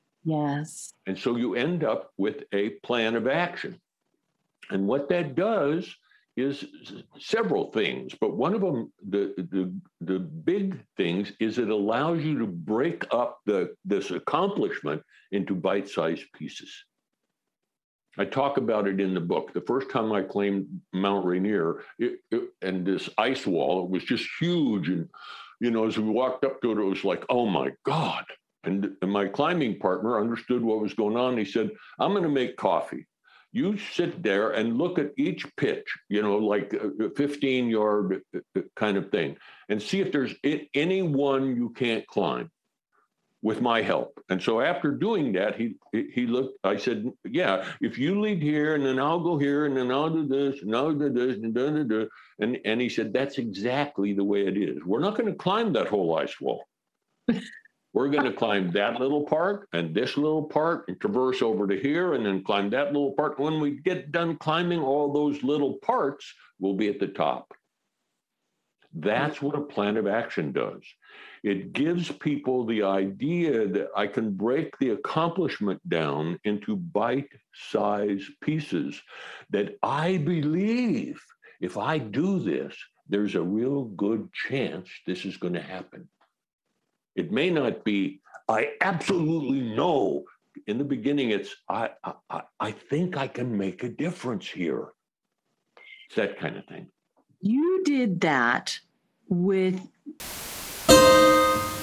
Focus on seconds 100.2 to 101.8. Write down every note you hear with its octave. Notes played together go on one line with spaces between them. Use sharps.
D#4 C5